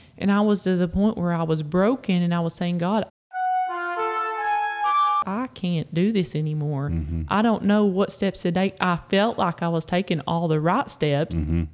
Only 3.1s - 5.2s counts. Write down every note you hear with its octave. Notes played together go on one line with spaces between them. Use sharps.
F#5
F4
A4
G#5
D6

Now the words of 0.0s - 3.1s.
and I was to the point where I was broken, and I was saying, God,